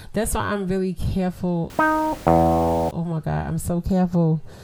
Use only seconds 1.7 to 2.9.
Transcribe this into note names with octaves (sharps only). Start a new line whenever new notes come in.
D#4
E2